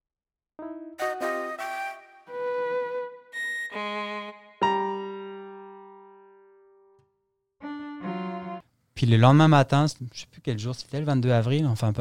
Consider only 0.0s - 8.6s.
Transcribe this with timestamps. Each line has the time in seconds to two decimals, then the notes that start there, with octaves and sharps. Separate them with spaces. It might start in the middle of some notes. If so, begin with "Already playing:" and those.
0.59 D#4 E4
1.00 F#4 D#5 F#5
1.21 C4 F4 G4 D#5
1.59 E5 G5 C#6
2.31 B4
3.34 A#6
3.72 G#3
4.62 G3 A#5
7.62 D4
8.01 F#3 F4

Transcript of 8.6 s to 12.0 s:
Puis le lendemain matin, je sais plus quel jour c'était, le 22 avril, enfin peu